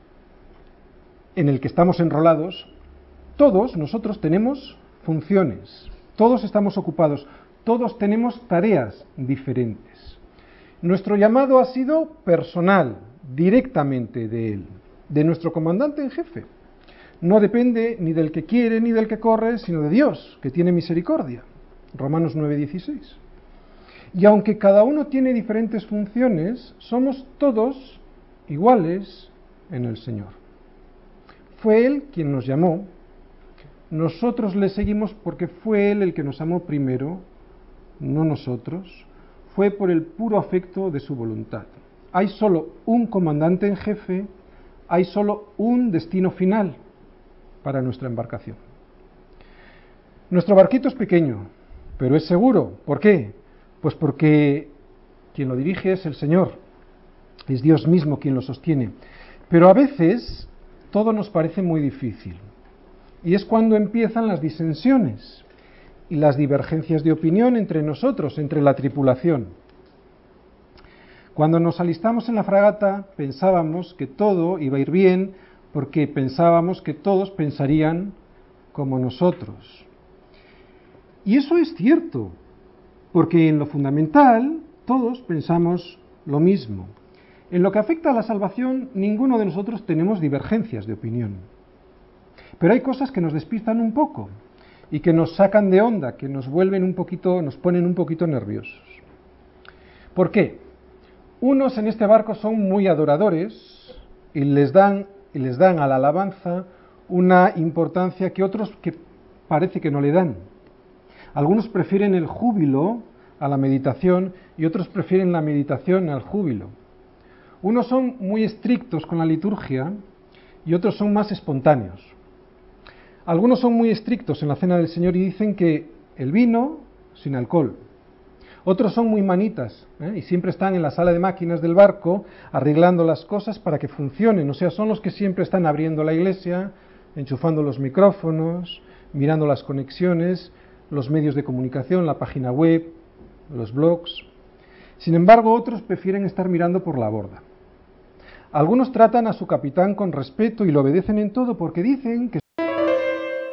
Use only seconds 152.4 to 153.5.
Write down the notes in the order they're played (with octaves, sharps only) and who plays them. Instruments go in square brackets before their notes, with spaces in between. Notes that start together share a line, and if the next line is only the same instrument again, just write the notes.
[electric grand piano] E4
C#5
D5
C5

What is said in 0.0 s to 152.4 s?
en el que estamos enrolados, todos nosotros tenemos funciones, todos estamos ocupados, todos tenemos tareas diferentes. Nuestro llamado ha sido personal, directamente de él, de nuestro comandante en jefe no depende ni del que quiere ni del que corre, sino de Dios, que tiene misericordia. Romanos 9:16. Y aunque cada uno tiene diferentes funciones, somos todos iguales en el Señor. Fue Él quien nos llamó, nosotros le seguimos porque fue Él el que nos amó primero, no nosotros, fue por el puro afecto de su voluntad. Hay solo un comandante en jefe, hay solo un destino final, para nuestra embarcación. Nuestro barquito es pequeño, pero es seguro. ¿Por qué? Pues porque quien lo dirige es el Señor, es Dios mismo quien lo sostiene. Pero a veces todo nos parece muy difícil. Y es cuando empiezan las disensiones y las divergencias de opinión entre nosotros, entre la tripulación. Cuando nos alistamos en la fragata pensábamos que todo iba a ir bien porque pensábamos que todos pensarían como nosotros. Y eso es cierto, porque en lo fundamental todos pensamos lo mismo. En lo que afecta a la salvación, ninguno de nosotros tenemos divergencias de opinión. Pero hay cosas que nos despistan un poco y que nos sacan de onda, que nos vuelven un poquito, nos ponen un poquito nerviosos. ¿Por qué? Unos en este barco son muy adoradores y les dan, y les dan a la alabanza una importancia que otros que parece que no le dan. Algunos prefieren el júbilo a la meditación y otros prefieren la meditación al júbilo. Unos son muy estrictos con la liturgia y otros son más espontáneos. Algunos son muy estrictos en la cena del Señor y dicen que el vino sin alcohol. Otros son muy manitas ¿eh? y siempre están en la sala de máquinas del barco arreglando las cosas para que funcionen. O sea, son los que siempre están abriendo la iglesia, enchufando los micrófonos, mirando las conexiones, los medios de comunicación, la página web, los blogs. Sin embargo, otros prefieren estar mirando por la borda. Algunos tratan a su capitán con respeto y lo obedecen en todo porque dicen que